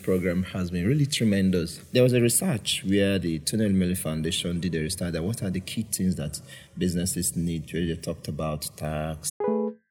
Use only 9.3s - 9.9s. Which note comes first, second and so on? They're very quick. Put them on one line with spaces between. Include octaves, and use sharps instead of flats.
G#4 B4 A3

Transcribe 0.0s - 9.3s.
program has been really tremendous. There was a research where the Tony Elumelu Foundation did a research that what are the key things that businesses need. They talked about tax,